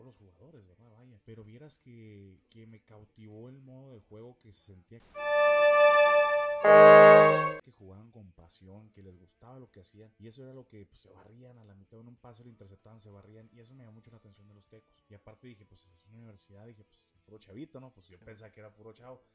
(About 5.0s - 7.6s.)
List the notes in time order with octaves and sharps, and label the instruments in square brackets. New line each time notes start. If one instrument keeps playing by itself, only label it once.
[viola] D5 A5
[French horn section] D#3 A#4 [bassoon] G#3 [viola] C5 C#5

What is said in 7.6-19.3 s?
que jugaban con pasión, que les gustaba lo que hacían. Y eso era lo que pues, se barrían a la mitad de un pase, lo interceptaban, se barrían. Y eso me llamó mucho la atención de los tecos. Y aparte dije, pues es una universidad, dije, pues puro chavito, ¿no? Pues yo Sí. pensaba que era puro chavo.